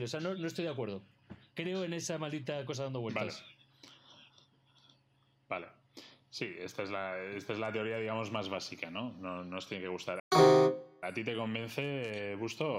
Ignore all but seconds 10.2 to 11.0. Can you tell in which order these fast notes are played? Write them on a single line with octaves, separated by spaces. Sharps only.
F#4 D#3 C3